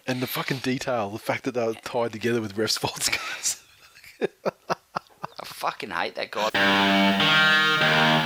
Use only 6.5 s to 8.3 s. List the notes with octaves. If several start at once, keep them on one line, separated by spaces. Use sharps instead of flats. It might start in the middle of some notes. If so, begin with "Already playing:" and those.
G2
D#3
D#2